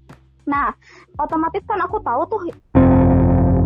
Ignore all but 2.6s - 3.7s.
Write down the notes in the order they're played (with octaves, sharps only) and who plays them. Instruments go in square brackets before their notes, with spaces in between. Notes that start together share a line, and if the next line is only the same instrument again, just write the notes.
[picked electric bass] G1 F2 C3 C4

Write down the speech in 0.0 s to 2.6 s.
Nah, otomatis kan aku tahu tuh